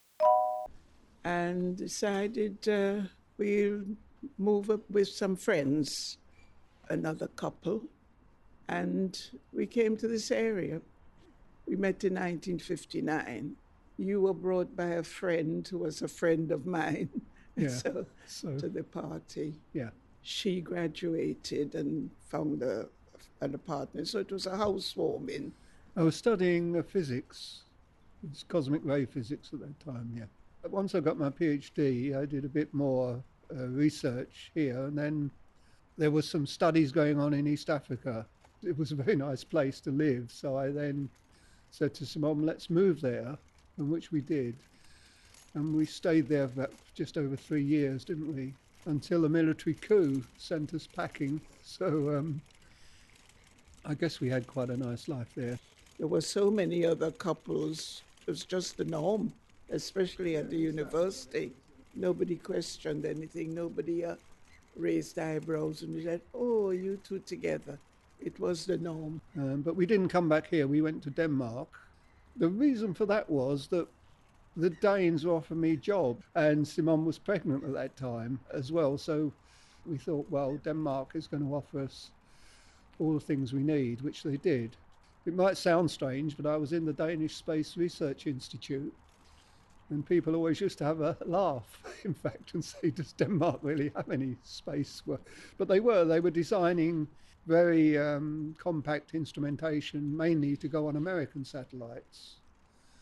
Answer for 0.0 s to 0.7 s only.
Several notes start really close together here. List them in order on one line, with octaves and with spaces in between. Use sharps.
D#5 B5 F#5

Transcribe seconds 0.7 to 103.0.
and decided uh, we'll move up with some friends, another couple, and we came to this area. We met in 1959. You were brought by a friend who was a friend of mine. Yeah, so, so- to the party. Yeah. She graduated and found a, an apartment. So it was a housewarming. I was studying physics, it was cosmic ray physics at that time, yeah. But once I got my PhD, I did a bit more uh, research here, and then there was some studies going on in East Africa. It was a very nice place to live, so I then said to Simone, let's move there, and which we did. And we stayed there for just over three years, didn't we? Until a military coup sent us packing. So um, I guess we had quite a nice life there. There were so many other couples. It was just the norm, especially at the university. Nobody questioned anything. Nobody uh, raised eyebrows and said, "Oh, you two together." It was the norm. Um, but we didn't come back here. We went to Denmark. The reason for that was that the Danes were offering me a job, and Simone was pregnant at that time as well. So we thought, well, Denmark is going to offer us all the things we need, which they did. It might sound strange, but I was in the Danish Space Research Institute, and people always used to have a laugh, in fact, and say, Does Denmark really have any space work? But they were. They were designing very um, compact instrumentation, mainly to go on American satellites.